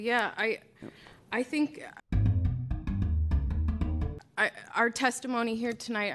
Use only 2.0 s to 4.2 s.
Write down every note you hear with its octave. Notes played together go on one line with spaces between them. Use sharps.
G#1
F2
B2
D#3
G2
D#2
C#2
D#2
A3
D#2
D3